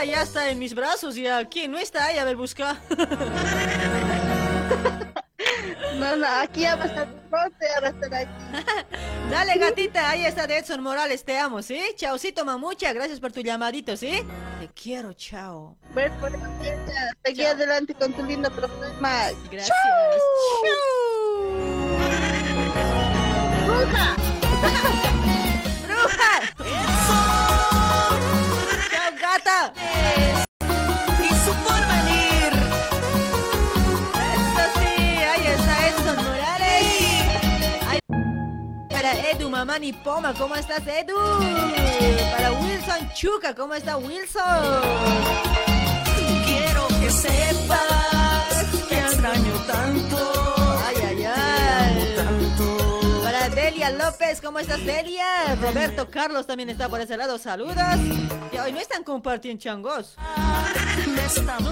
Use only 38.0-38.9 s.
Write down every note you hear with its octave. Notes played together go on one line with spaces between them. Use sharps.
D#2 A2 G#5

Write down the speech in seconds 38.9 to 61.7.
para Edu, mamá ni poma, ¿cómo estás, Edu? Para Wilson Chuca, ¿cómo está Wilson? Quiero que sepas que extraño tanto. Ay, ay, ay. Tanto. Para Delia López, ¿cómo estás, Delia? Roberto Carlos también está por ese lado, saludos. Y hoy no están compartiendo changos. No